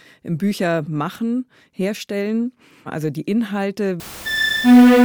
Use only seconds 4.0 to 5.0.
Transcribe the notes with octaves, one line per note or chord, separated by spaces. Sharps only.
A6
B3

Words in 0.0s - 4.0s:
im Bücher machen, herstellen, also die Inhalte